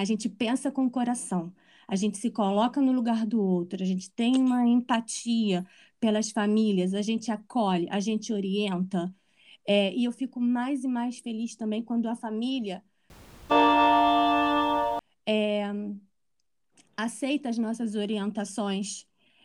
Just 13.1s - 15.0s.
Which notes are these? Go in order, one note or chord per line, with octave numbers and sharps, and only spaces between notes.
A#3 D4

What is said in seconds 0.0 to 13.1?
A gente pensa com o coração a gente se coloca no lugar do outro, a gente tem uma empatia pelas famílias, a gente acolhe, a gente orienta. É, e eu fico mais e mais feliz também quando a família